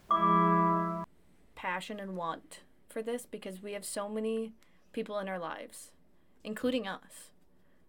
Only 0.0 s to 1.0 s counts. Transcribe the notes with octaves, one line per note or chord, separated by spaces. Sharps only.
F3 G#3 E4 D6